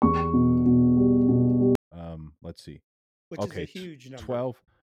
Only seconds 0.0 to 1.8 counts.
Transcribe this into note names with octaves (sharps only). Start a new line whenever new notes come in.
E2 C#6
B2
B2
G3
B2
G3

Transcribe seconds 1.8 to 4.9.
Um, let's see. Which Okay, is a huge number. 12